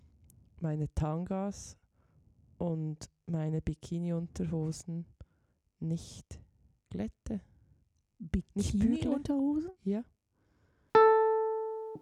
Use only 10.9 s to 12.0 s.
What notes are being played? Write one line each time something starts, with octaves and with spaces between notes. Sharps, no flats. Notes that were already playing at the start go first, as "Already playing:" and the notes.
A4